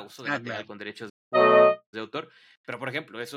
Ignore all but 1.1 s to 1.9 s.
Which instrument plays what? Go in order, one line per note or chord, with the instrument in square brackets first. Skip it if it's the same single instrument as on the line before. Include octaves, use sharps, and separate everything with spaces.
[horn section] B2 F#3 A3 D#5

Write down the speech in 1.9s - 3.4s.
de autor. Pero, por ejemplo, eso